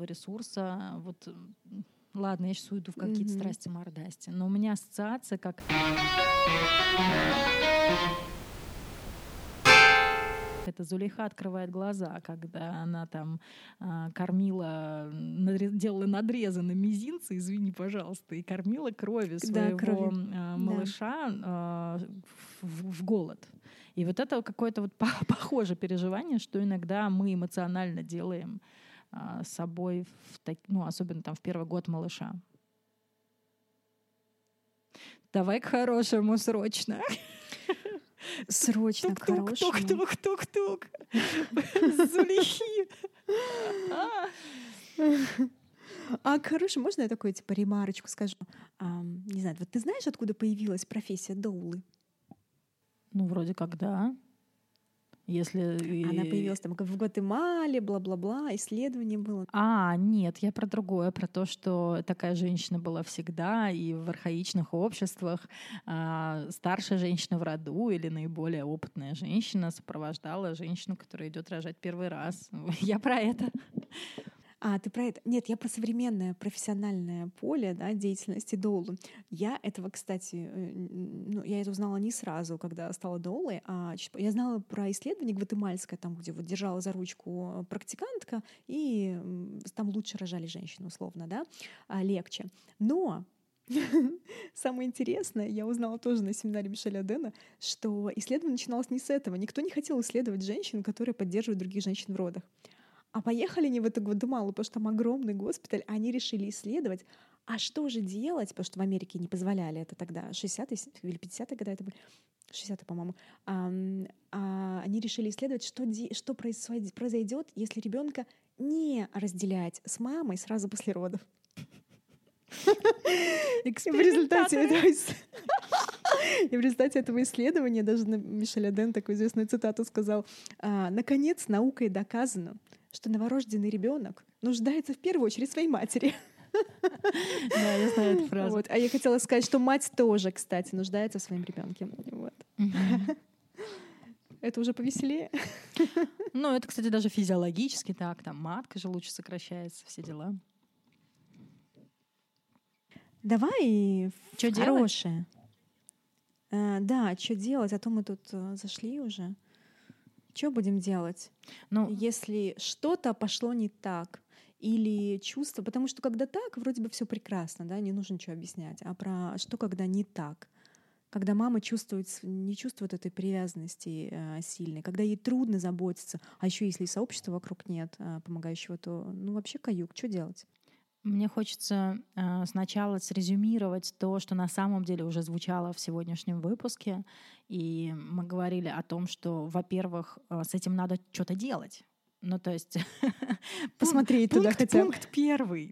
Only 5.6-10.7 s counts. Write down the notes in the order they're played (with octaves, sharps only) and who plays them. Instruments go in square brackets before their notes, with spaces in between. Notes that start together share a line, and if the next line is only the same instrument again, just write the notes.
[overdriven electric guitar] D#3
F#4
C#5
E3
E4
F#4
F#3
D#2
C#4
B4
D#4
F3
[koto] G#4 A4 C5 F5 G5 A5